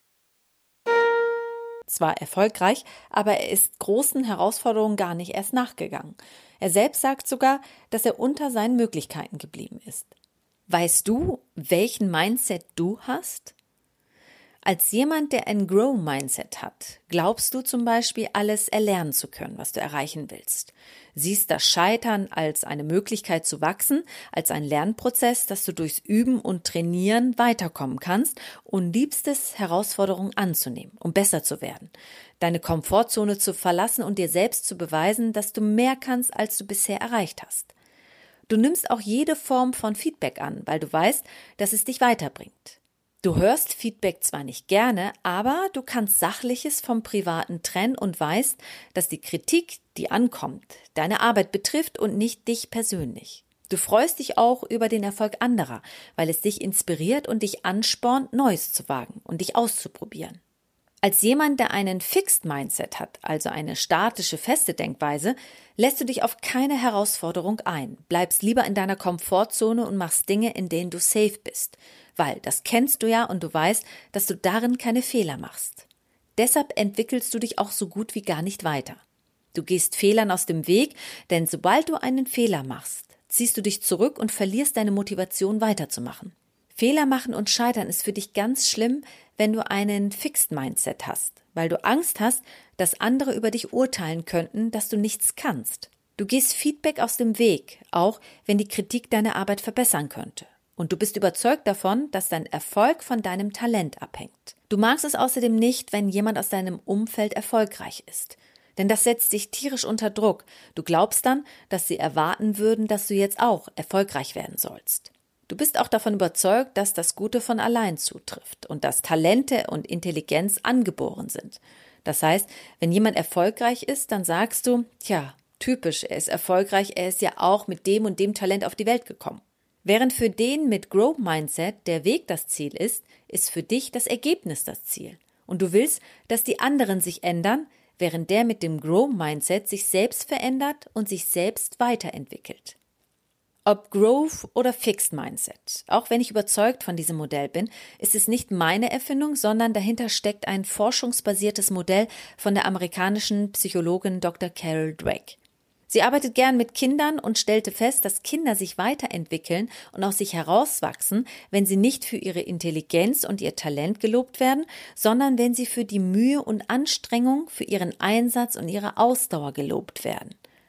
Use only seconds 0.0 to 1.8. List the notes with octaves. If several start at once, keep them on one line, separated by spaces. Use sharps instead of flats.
A#4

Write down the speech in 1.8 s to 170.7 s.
Zwar erfolgreich, aber er ist großen Herausforderungen gar nicht erst nachgegangen. Er selbst sagt sogar, dass er unter seinen Möglichkeiten geblieben ist. Weißt du, welchen Mindset du hast? Als jemand, der ein Grow-Mindset hat, glaubst du zum Beispiel, alles erlernen zu können, was du erreichen willst. Siehst das Scheitern als eine Möglichkeit zu wachsen, als ein Lernprozess, dass du durchs Üben und Trainieren weiterkommen kannst und liebst es, Herausforderungen anzunehmen, um besser zu werden, deine Komfortzone zu verlassen und dir selbst zu beweisen, dass du mehr kannst, als du bisher erreicht hast. Du nimmst auch jede Form von Feedback an, weil du weißt, dass es dich weiterbringt. Du hörst Feedback zwar nicht gerne, aber du kannst Sachliches vom Privaten trennen und weißt, dass die Kritik, die ankommt, deine Arbeit betrifft und nicht dich persönlich. Du freust dich auch über den Erfolg anderer, weil es dich inspiriert und dich anspornt, Neues zu wagen und dich auszuprobieren. Als jemand, der einen Fixed Mindset hat, also eine statische, feste Denkweise, lässt du dich auf keine Herausforderung ein, bleibst lieber in deiner Komfortzone und machst Dinge, in denen du safe bist, weil das kennst du ja und du weißt, dass du darin keine Fehler machst. Deshalb entwickelst du dich auch so gut wie gar nicht weiter. Du gehst Fehlern aus dem Weg, denn sobald du einen Fehler machst, ziehst du dich zurück und verlierst deine Motivation weiterzumachen. Fehler machen und scheitern ist für dich ganz schlimm, wenn du einen Fixed Mindset hast, weil du Angst hast, dass andere über dich urteilen könnten, dass du nichts kannst. Du gehst Feedback aus dem Weg, auch wenn die Kritik deine Arbeit verbessern könnte. Und du bist überzeugt davon, dass dein Erfolg von deinem Talent abhängt. Du magst es außerdem nicht, wenn jemand aus deinem Umfeld erfolgreich ist. Denn das setzt dich tierisch unter Druck. Du glaubst dann, dass sie erwarten würden, dass du jetzt auch erfolgreich werden sollst. Du bist auch davon überzeugt, dass das Gute von allein zutrifft und dass Talente und Intelligenz angeboren sind. Das heißt, wenn jemand erfolgreich ist, dann sagst du, tja, typisch, er ist erfolgreich, er ist ja auch mit dem und dem Talent auf die Welt gekommen. Während für den mit Grow Mindset der Weg das Ziel ist, ist für dich das Ergebnis das Ziel. Und du willst, dass die anderen sich ändern, während der mit dem Grow Mindset sich selbst verändert und sich selbst weiterentwickelt. Ob Growth oder Fixed Mindset. Auch wenn ich überzeugt von diesem Modell bin, ist es nicht meine Erfindung, sondern dahinter steckt ein forschungsbasiertes Modell von der amerikanischen Psychologin Dr. Carol Dweck. Sie arbeitet gern mit Kindern und stellte fest, dass Kinder sich weiterentwickeln und aus sich herauswachsen, wenn sie nicht für ihre Intelligenz und ihr Talent gelobt werden, sondern wenn sie für die Mühe und Anstrengung, für ihren Einsatz und ihre Ausdauer gelobt werden.